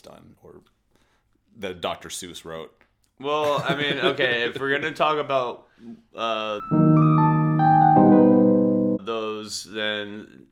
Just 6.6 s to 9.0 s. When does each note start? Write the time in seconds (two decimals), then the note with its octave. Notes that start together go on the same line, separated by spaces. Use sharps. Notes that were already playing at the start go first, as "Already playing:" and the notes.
Already playing: E6
6.71 D#3 F#3 A#3 D#4
6.97 D6
7.02 D#6
7.18 A5
7.59 G5
7.65 G#5
7.81 F#5
7.96 B2 G3 B3 D#4 C5
8.12 B4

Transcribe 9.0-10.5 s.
those, then